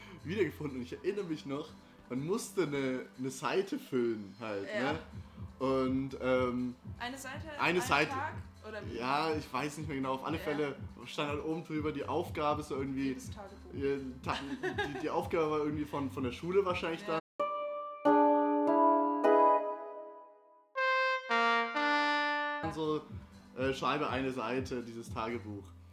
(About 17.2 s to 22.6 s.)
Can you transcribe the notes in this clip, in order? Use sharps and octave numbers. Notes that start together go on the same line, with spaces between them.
D5
D4 G#4 D5
E4 F5
E4 G#4 B4 D#5
C5
A#3
D4